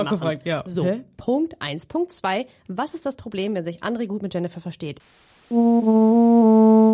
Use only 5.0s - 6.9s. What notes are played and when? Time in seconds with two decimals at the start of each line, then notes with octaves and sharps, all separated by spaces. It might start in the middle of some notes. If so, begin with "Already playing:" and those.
5.52 A#3
5.82 A3
6.12 A#3
6.42 A3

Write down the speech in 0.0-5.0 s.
auch machen? gefragt, ja. So, Hä? Punkt eins. Punkt zwei, was ist das Problem, wenn sich André gut mit Jennifer versteht?